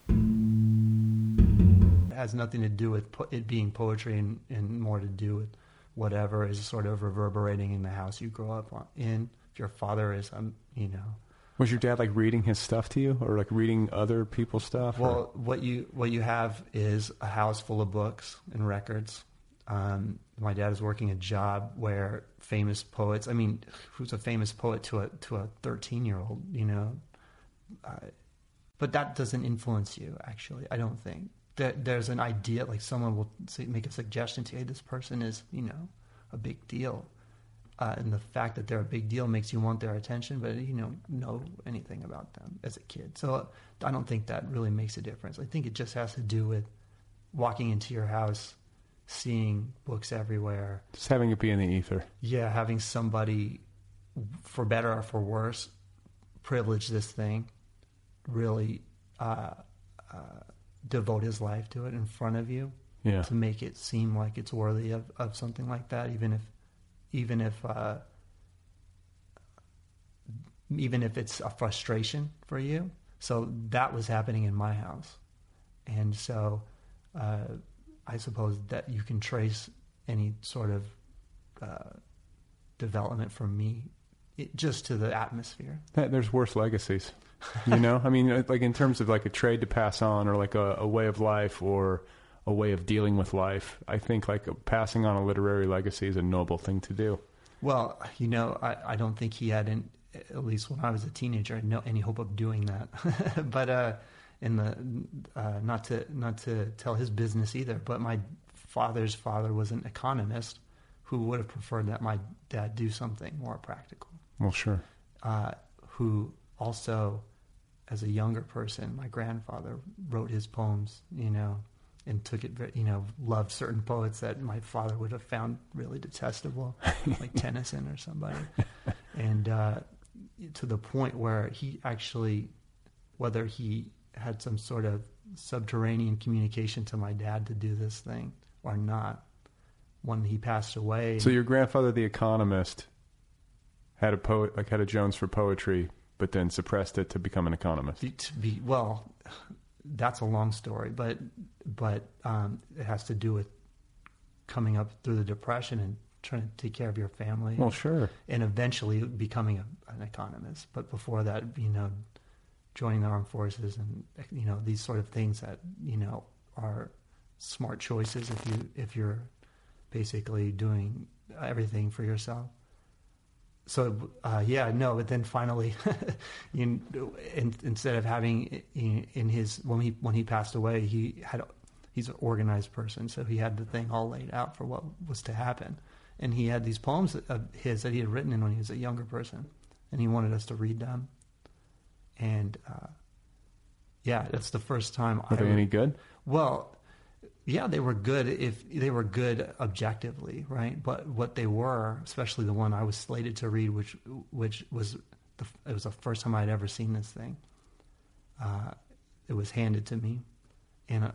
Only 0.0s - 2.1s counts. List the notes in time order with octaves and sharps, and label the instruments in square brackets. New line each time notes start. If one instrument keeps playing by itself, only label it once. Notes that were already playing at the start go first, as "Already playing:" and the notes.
[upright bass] A2
G#2
F#2
F2